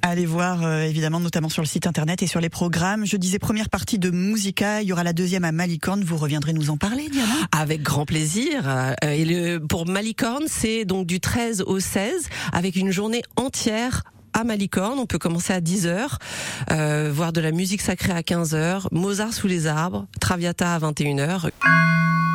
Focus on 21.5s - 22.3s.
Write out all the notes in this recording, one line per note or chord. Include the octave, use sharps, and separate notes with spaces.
E3 C4 C#6 F6 F#6 C7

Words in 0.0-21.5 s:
Allez voir, euh, évidemment, notamment sur le site internet et sur les programmes. Je disais première partie de Musica. Il y aura la deuxième à Malicorne. Vous reviendrez nous en parler, Diana Avec grand plaisir. Et le, pour Malicorne, c'est donc du 13 au 16 avec une journée entière à Malicorne. On peut commencer à 10h, euh, voir de la musique sacrée à 15h, Mozart sous les arbres, Traviata à 21h.